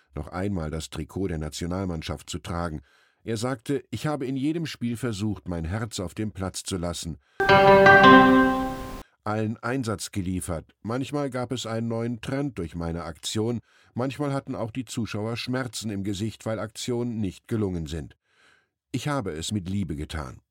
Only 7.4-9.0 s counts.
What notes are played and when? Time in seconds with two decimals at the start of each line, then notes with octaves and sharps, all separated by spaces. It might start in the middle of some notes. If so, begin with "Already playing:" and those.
Already playing: G4
7.49 G3
7.67 G3
7.86 G4
8.03 C4